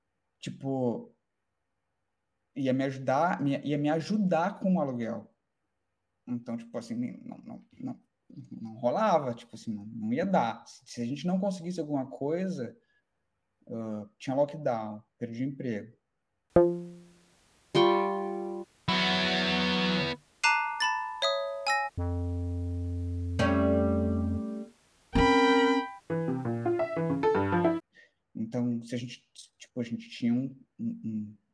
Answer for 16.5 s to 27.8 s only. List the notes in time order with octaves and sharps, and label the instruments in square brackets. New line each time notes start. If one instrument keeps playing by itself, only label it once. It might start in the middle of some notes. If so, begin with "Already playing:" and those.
[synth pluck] F3
[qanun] G3 F4 G5 C#6
[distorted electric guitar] F#3 F#4 [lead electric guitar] B3 E4
[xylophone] A5 A#5 D6 F#6 C7 D#7
A5 B5 A6
C#5 E5 D#6
G#5 E6 A#6
[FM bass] F2
[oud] G3 A3 C#4
[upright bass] C4 C#4 [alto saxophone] A#4 [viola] G5 B5
[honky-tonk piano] E3
C3
A#2
F4
E5
E3
C#3
A4
G2
F3
E4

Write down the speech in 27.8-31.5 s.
Então, se a gente, tipo, a gente tinha um, um,